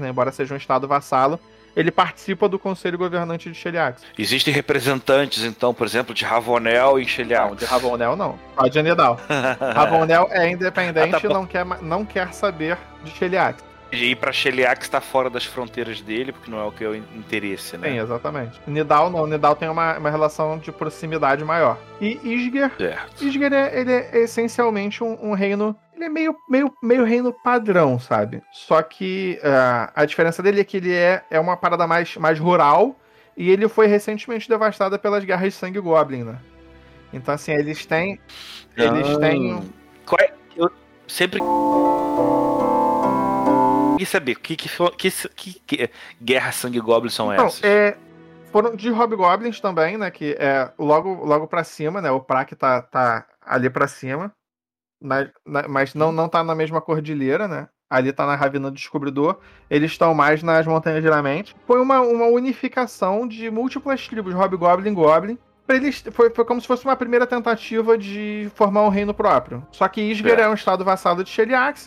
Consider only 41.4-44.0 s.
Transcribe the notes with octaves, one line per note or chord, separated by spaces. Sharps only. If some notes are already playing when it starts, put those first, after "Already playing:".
Already playing: D3 F3 A3 E5
D3 F3 A3 D5
E5
D5
C3 E3 A3 D5
C3 E3 A3 C5
C3 G3 G4
C3 G3 D4